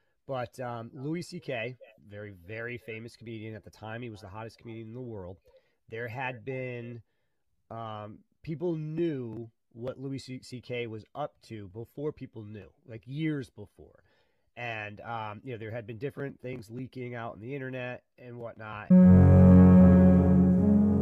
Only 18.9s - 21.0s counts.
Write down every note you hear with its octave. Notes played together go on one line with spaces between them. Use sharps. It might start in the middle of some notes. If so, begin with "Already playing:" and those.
Already playing: F#3
F#2 C#3
F2 C#3
F#2 C#3 G#3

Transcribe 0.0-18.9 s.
But um, Louis C.K., very, very famous comedian at the time, he was the hottest comedian in the world. There had been um, people knew what Louis C.K. was up to before people knew, like years before. And, um, you know, there had been different things leaking out on the internet and whatnot.